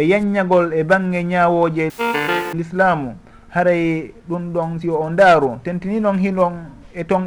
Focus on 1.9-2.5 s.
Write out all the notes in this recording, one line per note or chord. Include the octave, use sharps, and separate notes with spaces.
A#3
D3
F3